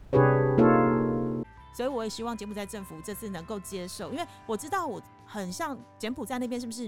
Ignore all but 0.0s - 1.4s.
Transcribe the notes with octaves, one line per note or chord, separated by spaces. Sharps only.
C3 D4 G4 G#4 B4 C#5
A#3 D#4 F4 A4 C#5 F5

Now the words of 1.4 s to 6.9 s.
所以我也希望柬埔寨政府这次能够接受，因为我知道我很像柬埔寨那边是不是？